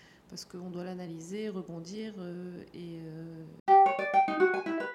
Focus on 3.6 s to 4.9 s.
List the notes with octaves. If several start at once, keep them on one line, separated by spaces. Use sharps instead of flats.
G4
C#5
D5
G5
D#4
F#4
G#5
E4
B4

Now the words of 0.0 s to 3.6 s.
parce qu'on doit l'analyser, rebondir euh, et, euh,